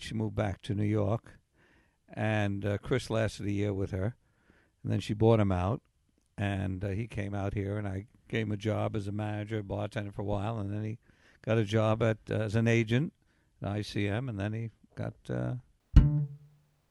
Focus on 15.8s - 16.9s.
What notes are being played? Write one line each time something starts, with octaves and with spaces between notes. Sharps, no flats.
D3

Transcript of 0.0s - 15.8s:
She moved back to New York, and uh, Chris lasted a year with her, and then she bought him out, and uh, he came out here, and I gave him a job as a manager, bartender for a while, and then he got a job at uh, as an agent at ICM, and then he got uh,